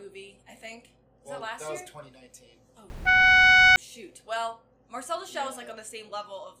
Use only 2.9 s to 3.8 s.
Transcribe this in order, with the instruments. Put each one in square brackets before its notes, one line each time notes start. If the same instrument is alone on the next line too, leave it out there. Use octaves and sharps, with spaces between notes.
[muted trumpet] F#5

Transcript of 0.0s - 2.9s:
movie. Think. Was well, that last that was year? 2019. oh